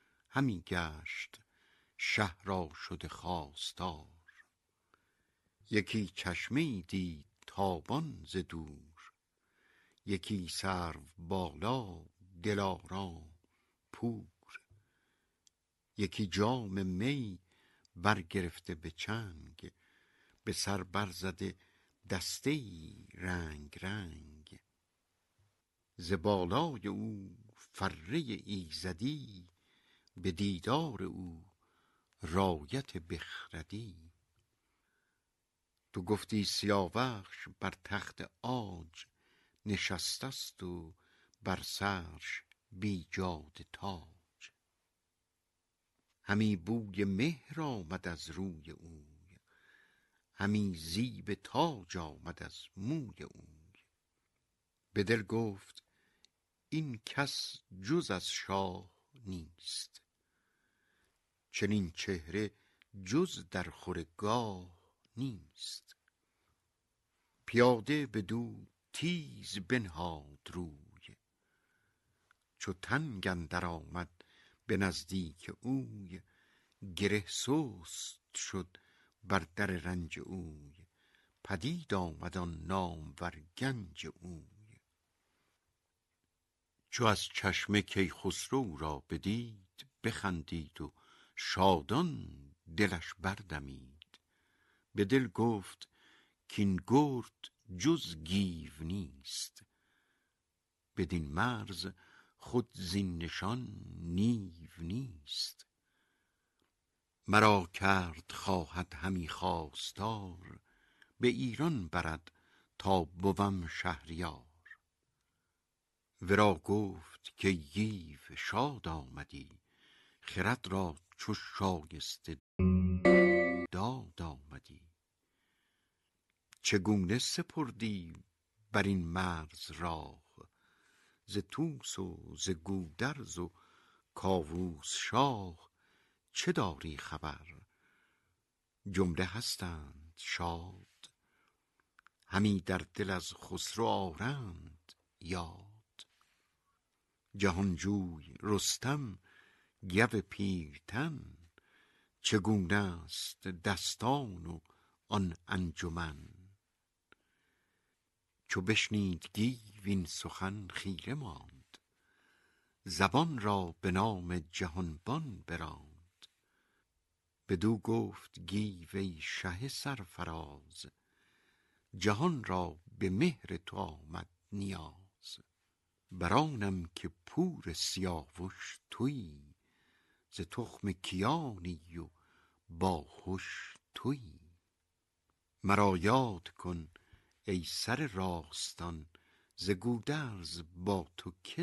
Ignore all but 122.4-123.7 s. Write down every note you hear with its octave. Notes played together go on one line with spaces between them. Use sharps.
F2 F#3
F#3 C4 F4 D5 B6 C#7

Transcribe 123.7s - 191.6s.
داد آمدی. چگونه سپردی بر این مرز راه؟ ز طوس و ز گودرز و کاووس شاه چه داری خبر؟ جمله هستند شاد همی در دل از خسرو آرند یاد. جهانجوی رستم گو پیلتن چگونه است دستان و آن انجمن؟ چو بشنید گیو این سخن خیره ماند زبان را به نام جهانبان براند. بدو گفت گیو ای شه سرفراز جهان را به مهر تو آمد نیاز. برآنم که پور سیاوش تویی ز تخم کیانی و باهوش تویی مرا یاد کن ای سر راستان ز گودرز با تو که